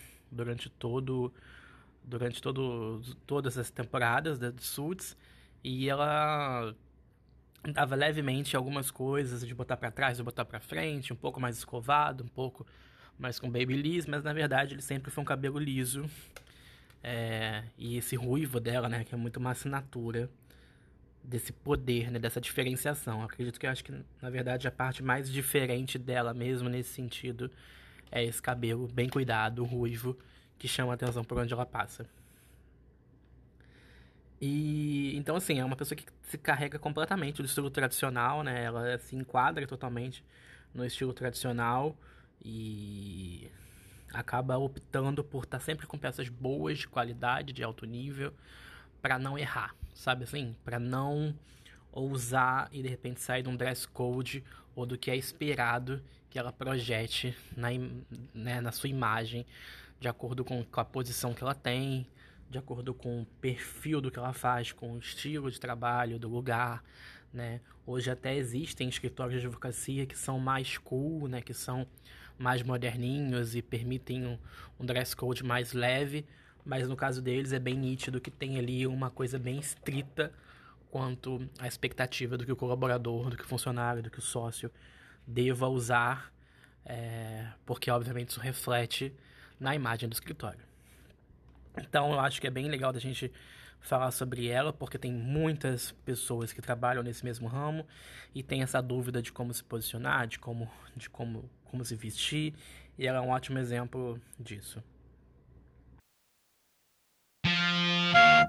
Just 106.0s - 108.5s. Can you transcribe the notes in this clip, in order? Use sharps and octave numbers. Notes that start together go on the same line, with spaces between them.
F3
D#2 C#5 F5